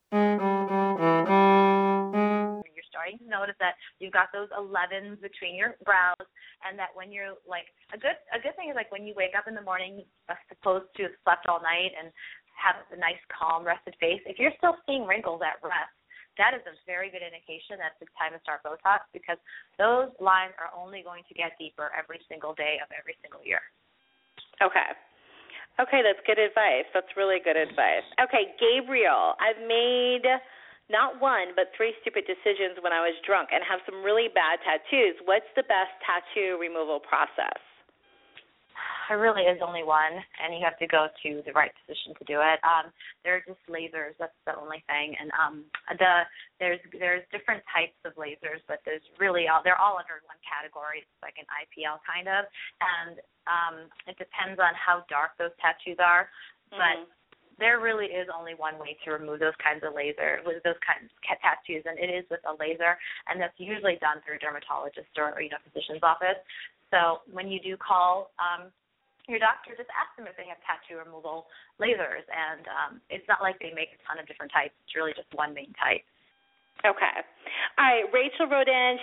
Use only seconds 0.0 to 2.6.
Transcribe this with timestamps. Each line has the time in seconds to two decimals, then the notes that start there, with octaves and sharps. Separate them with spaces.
0.13 G#3
0.41 G3
0.70 G3
0.99 E3
1.27 G3
2.14 G#3